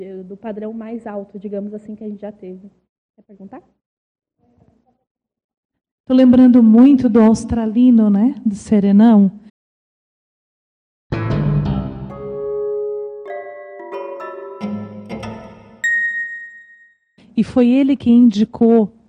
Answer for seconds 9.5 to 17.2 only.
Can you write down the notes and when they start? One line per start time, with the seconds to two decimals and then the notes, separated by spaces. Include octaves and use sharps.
11.12 A2 E3
11.30 G1 D3 G#3
11.65 C2
12.10 G#4 C#5
13.26 G4 D5 F5
13.79 F4
13.92 F4 G4 A4 B4 C#5 B5
14.20 F#4 D#5 B5 E6
14.61 G#2 C#3 F#3 G#3 C4
15.10 C#2 F#2 A2 C#3 A3 C4
15.23 A#4 B4 D#5 E5 F#5 A5
15.84 A#6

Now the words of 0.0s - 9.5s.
do padrão mais alto, digamos assim, que a gente já teve. Quer perguntar? Estou lembrando muito do australino, né, do Serenão,